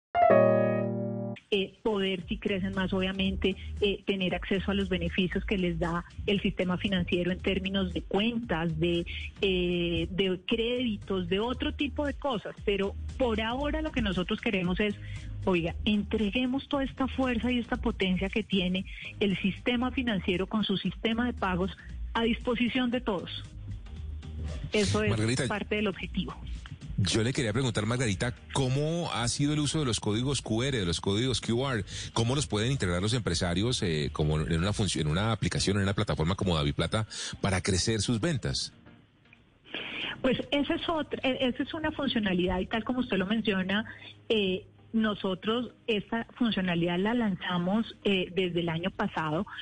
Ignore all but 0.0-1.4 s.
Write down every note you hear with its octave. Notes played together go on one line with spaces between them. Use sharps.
F5
E5
A#2 G3 C#5 D#5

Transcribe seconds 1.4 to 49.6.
eh, poder, si crecen más, obviamente, eh, tener acceso a los beneficios que les da el sistema financiero en términos de cuentas, de, de créditos, de otro tipo de cosas. Pero por ahora lo que nosotros queremos es, oiga, entreguemos toda esta fuerza y esta potencia que tiene el sistema financiero con su sistema de pagos a disposición de todos. Eso es Margarita, parte del objetivo. Yo le quería preguntar, Margarita, ¿cómo ha sido el uso de los códigos QR, de los códigos QR? ¿Cómo los pueden integrar los empresarios eh, como en una función, en una aplicación, en una plataforma como David Plata para crecer sus ventas? Pues esa es otra, e- esa es una funcionalidad y tal como usted lo menciona, eh, nosotros esta funcionalidad la lanzamos eh, desde el año pasado